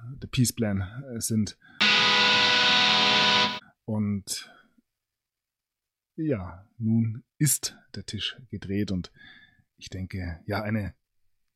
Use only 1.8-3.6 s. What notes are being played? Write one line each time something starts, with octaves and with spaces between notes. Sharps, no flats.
G#3 B3